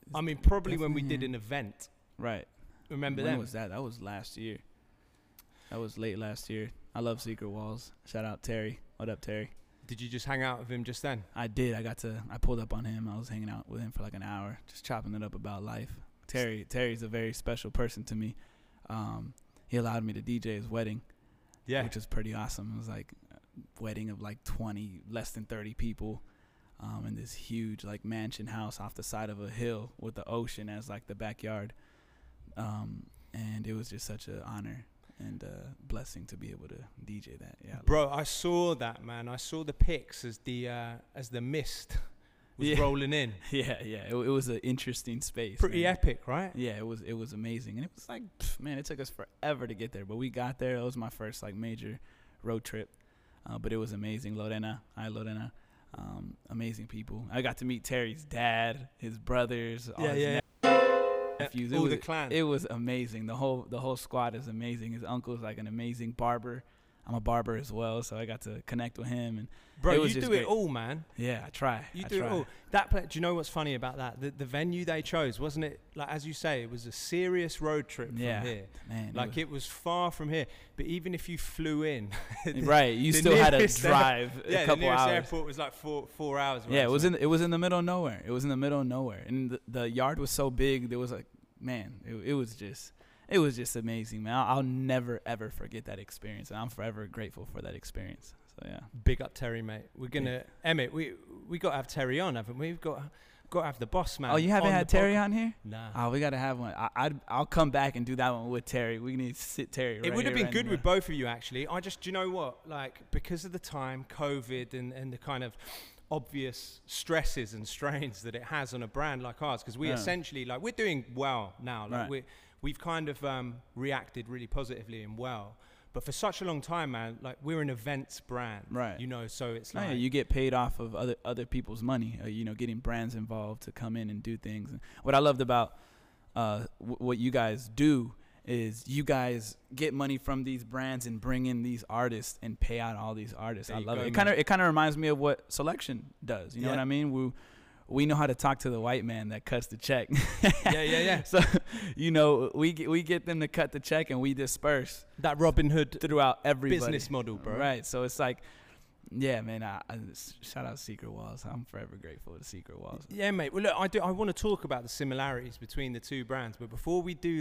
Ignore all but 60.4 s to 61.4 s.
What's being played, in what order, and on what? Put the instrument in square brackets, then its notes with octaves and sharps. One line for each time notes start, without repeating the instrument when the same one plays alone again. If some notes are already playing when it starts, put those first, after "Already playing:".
[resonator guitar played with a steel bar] C4 G#4 B4 C5 D5 F5